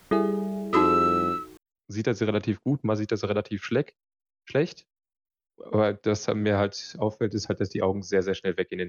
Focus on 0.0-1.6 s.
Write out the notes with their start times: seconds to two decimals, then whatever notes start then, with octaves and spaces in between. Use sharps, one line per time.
0.11 G3 E4 G#4 A4
0.73 F2 D#4 F#4 A4 E6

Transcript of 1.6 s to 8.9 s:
sieht er sie relativ gut, mal sieht er sie relativ schlecht. Aber das mir halt auffällt, ist halt, dass die Augen sehr, sehr schnell weggehen in